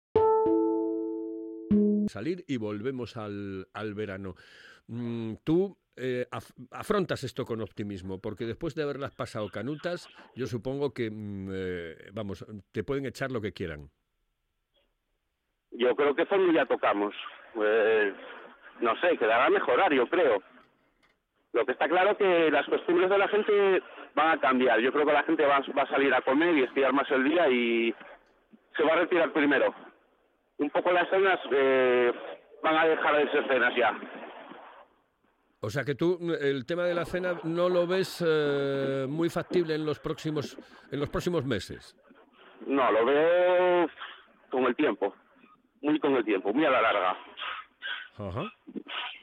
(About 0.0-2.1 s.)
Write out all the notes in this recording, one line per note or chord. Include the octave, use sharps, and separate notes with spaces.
A4
E4
G#3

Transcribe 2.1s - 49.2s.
salir y volvemos al, al verano. Mm, tú eh, af- afrontas esto con optimismo, porque después de haberlas pasado canutas, yo supongo que, mm, eh, vamos, te pueden echar lo que quieran. Yo creo que fondo ya tocamos. Eh, no sé, quedará a mejorar, yo creo. Lo que está claro que las costumbres de la gente van a cambiar. Yo creo que la gente va, va a salir a comer y estirar más el día y se va a retirar primero. Un poco las cenas eh, van a dejar de ser cenas ya. O sea que tú el tema de la cena no lo ves eh, muy factible en los próximos en los próximos meses. No, lo veo con el tiempo. Muy con el tiempo, muy a la larga. Ajá.